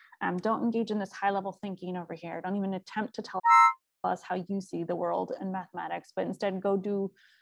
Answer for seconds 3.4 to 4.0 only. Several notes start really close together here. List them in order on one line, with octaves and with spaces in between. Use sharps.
A#5 E6 C6